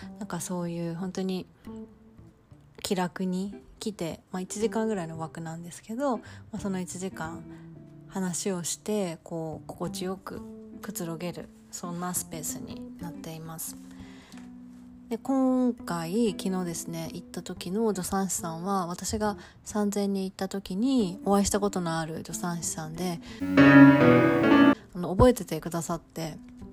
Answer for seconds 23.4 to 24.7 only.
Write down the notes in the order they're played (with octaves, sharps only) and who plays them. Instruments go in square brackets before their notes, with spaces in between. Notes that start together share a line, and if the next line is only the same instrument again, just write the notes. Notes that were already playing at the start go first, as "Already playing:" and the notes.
Already playing: [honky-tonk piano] F#2
[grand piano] C#3 C#4 [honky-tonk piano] D4
[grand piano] B2 B3 [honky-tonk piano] E3
[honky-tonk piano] A3 [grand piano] C#4
[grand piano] D4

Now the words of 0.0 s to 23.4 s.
なんかそういう本当に 気楽に来て、まあ、1時間ぐらいの枠なんですけど、ま あ、その1時間 話をしてこう心地よくくつろげるそんなスペースになっています。で今回昨日ですね行った時の助産師さんは私が3000に行った時にお会いしたことのある助産師さんで